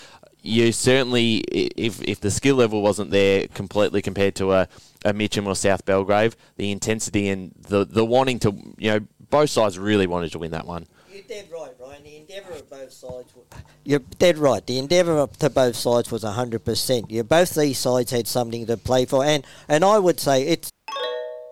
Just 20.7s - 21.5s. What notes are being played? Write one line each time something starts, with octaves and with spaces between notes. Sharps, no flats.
B4 C#5 D#5 A5 C#6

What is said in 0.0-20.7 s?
you certainly, if if the skill level wasn't there completely compared to a, a Mitcham or South Belgrave, the intensity and the the wanting to, you know, both sides really wanted to win that one. You're dead right, Ryan. The endeavour of both sides. Was, you're dead right. The endeavour to both sides was hundred percent. You both these sides had something to play for, and and I would say it's